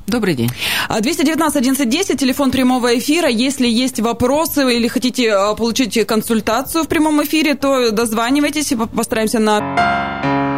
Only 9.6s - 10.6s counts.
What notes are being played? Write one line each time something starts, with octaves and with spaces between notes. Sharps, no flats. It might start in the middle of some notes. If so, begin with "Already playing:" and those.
Already playing: F#2 C#3
C#2 F5
C#3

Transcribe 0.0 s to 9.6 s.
Добрый день. 219 1110, телефон прямого эфира. Если есть вопросы или хотите э, получить консультацию в прямом эфире, то дозванивайтесь, постараемся на